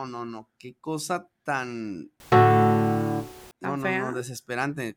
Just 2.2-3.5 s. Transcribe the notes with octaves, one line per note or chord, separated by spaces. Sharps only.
A2 D3 F#4 A4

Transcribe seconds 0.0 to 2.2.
no, no. Qué cosa tan.